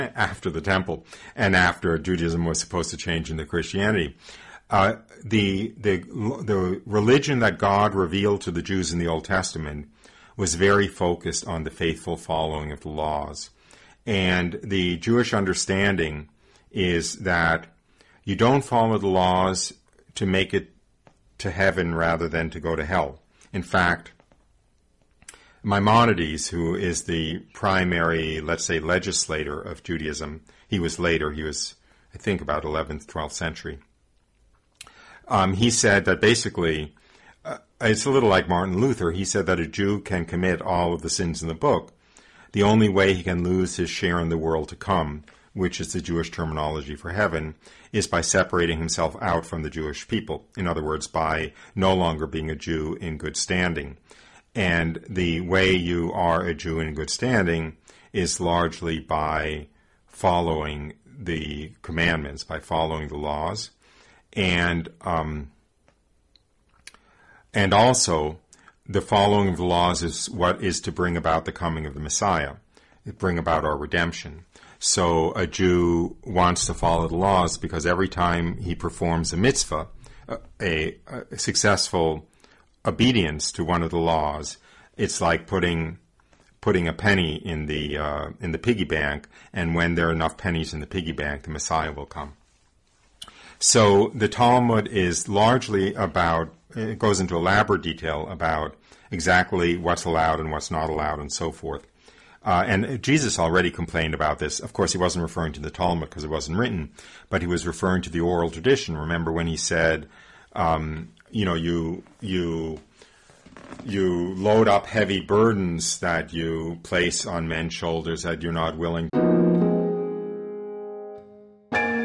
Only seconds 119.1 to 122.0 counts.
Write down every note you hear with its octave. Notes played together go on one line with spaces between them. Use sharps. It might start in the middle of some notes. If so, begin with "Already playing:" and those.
F3 A#3 B3 D#4 F4 F#4
G#3 C4
A#3 G#5 G#6 A6 D7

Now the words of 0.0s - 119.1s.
after the temple and after Judaism was supposed to change into Christianity. Uh, the the the religion that God revealed to the Jews in the Old Testament was very focused on the faithful following of the laws, and the Jewish understanding is that you don't follow the laws to make it to heaven rather than to go to hell. In fact, Maimonides, who is the primary, let's say, legislator of Judaism, he was later, he was, I think, about 11th, 12th century um, he said that basically, uh, it's a little like Martin Luther. He said that a Jew can commit all of the sins in the book. The only way he can lose his share in the world to come, which is the Jewish terminology for heaven, is by separating himself out from the Jewish people. In other words, by no longer being a Jew in good standing. And the way you are a Jew in good standing is largely by following the commandments, by following the laws and um, and also the following of the laws is what is to bring about the coming of the Messiah, bring about our redemption. So a Jew wants to follow the laws because every time he performs a mitzvah, a, a successful obedience to one of the laws, it's like putting putting a penny in the uh, in the piggy bank, and when there are enough pennies in the piggy bank, the Messiah will come. So the Talmud is largely about, it goes into elaborate detail about exactly what's allowed and what's not allowed and so forth. Uh, and Jesus already complained about this. Of course, he wasn't referring to the Talmud because it wasn't written, but he was referring to the oral tradition. Remember when he said, um, you know, you you you load up heavy burdens that you place on men's shoulders that you're not willing